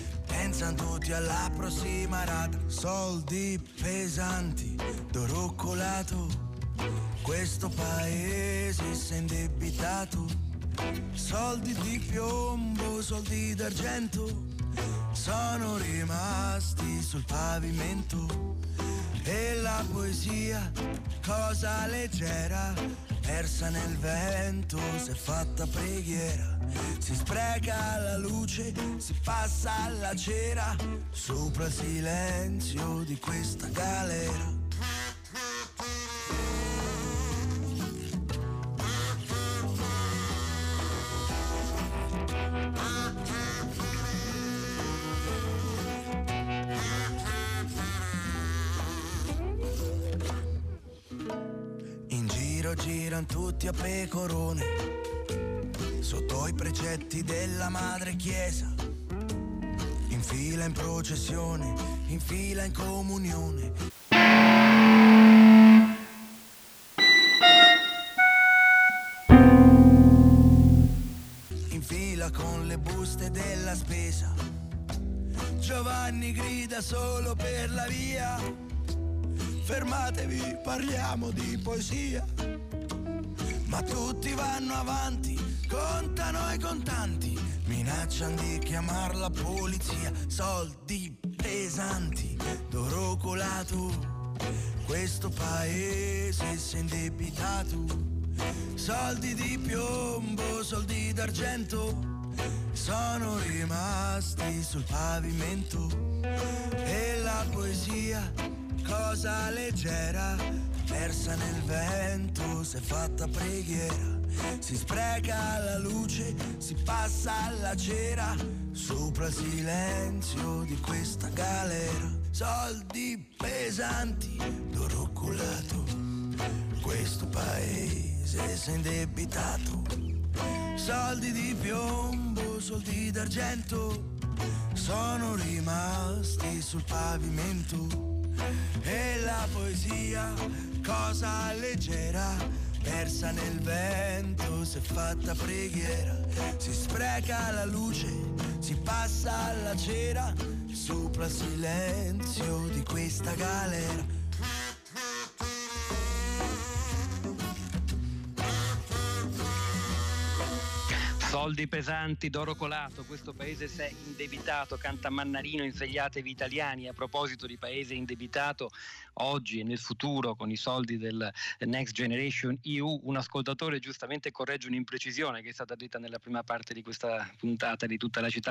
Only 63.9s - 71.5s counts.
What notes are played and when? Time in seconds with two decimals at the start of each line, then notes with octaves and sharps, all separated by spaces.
64.12 A3 F4
67.00 B6
67.42 F5 A#6
68.18 F#5
69.29 E1 G2 B3 C4